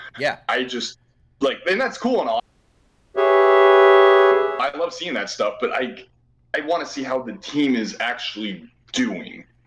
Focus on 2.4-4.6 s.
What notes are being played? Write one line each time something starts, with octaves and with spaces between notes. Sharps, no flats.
G4 G#4 B4 C#5 E5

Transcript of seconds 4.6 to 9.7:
I love seeing that stuff, but I I want to see how the team is actually doing.